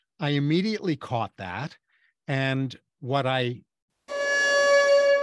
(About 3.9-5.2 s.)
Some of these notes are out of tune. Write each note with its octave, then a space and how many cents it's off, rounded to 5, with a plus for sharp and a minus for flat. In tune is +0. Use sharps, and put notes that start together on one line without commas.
C#5 +35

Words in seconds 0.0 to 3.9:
I immediately caught that. And what I